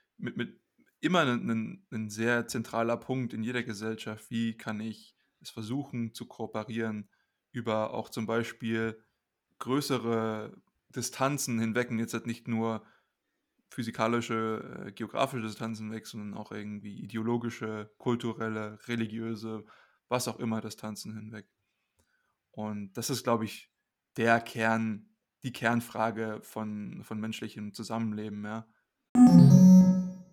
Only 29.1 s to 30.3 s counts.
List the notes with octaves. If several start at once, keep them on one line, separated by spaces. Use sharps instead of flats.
B3
F3
C#3
F#3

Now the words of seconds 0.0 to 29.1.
mit, mit immer ein, ein, sehr zentraler Punkt in jeder Gesellschaft. Wie kann ich es versuchen zu kooperieren über auch zum Beispiel größere Distanzen hinweg jetzt halt nicht nur physikalische, äh, geografische Distanzen weg, sondern auch irgendwie ideologische, kulturelle, religiöse, was auch immer Distanzen hinweg. Und das ist, glaube ich, der Kern die Kernfrage von, von menschlichem Zusammenleben, ja.